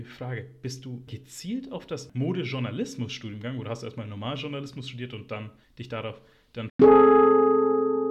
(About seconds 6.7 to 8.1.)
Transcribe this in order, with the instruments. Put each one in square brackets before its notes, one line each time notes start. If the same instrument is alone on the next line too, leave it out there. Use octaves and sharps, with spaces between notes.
[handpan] C4 G#4 A4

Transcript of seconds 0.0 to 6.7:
Frage, bist du gezielt auf das Modejournalismus-Studium gegangen oder hast du erstmal Normaljournalismus studiert und dann dich darauf dann